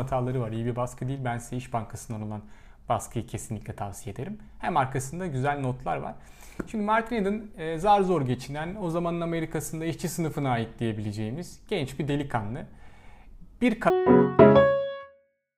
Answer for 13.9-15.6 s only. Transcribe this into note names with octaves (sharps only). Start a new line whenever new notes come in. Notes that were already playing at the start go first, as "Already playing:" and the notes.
Already playing: F#4
C#3 F#3 B3
C#3 G#3 C#4 E4
C#5